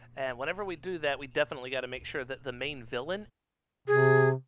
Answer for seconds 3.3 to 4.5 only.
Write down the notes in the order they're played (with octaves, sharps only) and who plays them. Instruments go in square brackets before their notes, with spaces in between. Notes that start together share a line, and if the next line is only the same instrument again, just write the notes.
[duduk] C3 [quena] G#4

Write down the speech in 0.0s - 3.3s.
And whenever we do that, we definitely got to make sure that the main villain